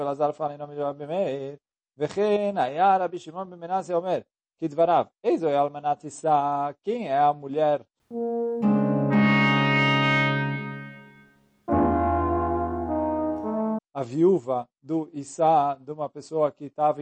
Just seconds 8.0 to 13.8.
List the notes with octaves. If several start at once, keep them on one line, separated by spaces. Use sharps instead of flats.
A#3
C#3 G#3 C4 D4
G#3 D#4 F#4
E2 D4 F4
D#4
A3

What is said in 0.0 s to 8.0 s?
Lazar fala em nome de Rabi Meir. Vechen, Ayar, Rabi Shimon ben Menasse Omer. Kidvarav, Eizo é Almanat Issa. Quem é a mulher,